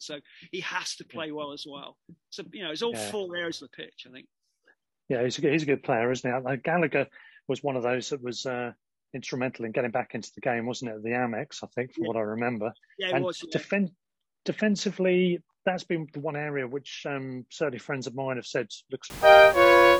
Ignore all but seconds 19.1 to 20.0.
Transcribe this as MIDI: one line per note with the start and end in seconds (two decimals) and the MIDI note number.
19.22 19.47 67
19.22 19.47 70
19.22 19.47 75
19.22 19.47 77
19.22 19.47 79
19.54 19.94 65
19.54 19.94 71
19.54 19.94 73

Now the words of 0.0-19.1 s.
So he has to play well as well. So, you know, it's all yeah. four areas of the pitch, I think. Yeah, he's a good, he's a good player, isn't he? Like Gallagher was one of those that was uh, instrumental in getting back into the game, wasn't it? The Amex, I think, from yeah. what I remember. Yeah, it was. Yeah. defensively, that's been the one area which um, certainly friends of mine have said looks